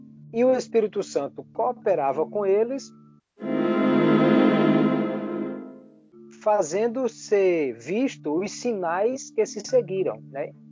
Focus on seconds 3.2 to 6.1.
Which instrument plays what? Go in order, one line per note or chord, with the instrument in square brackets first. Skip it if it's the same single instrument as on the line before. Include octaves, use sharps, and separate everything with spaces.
[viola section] D#3 G#3 A3 C4 E4 F4